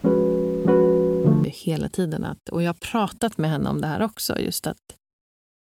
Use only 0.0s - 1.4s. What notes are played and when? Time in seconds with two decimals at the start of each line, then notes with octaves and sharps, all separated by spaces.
0.04 F3 G#3 C#4 F#4 B4
0.65 F3 G#3 C#4 F#4 B4
1.24 D3 F3 A3